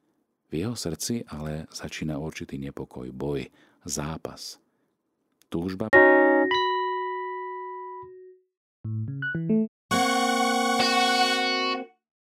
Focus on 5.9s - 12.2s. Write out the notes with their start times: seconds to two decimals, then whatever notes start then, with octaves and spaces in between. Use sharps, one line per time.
5.93 C#4 D#4 F#4 A#6
6.51 B5 B6
8.85 A2
9.08 C#3
9.22 F#6
9.35 E3
9.49 A3
9.91 A#3 C4 F#5 C#6
10.80 F#4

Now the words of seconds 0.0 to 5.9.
V jeho srdci ale začína určitý nepokoj, boj, zápas. Túžba